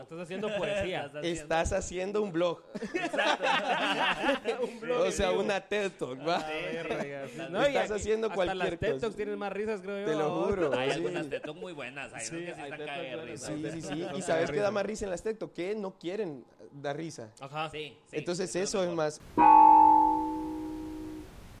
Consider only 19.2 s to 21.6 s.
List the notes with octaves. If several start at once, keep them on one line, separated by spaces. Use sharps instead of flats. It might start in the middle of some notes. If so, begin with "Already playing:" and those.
D#4 F#4 B4 D5 G#5 A5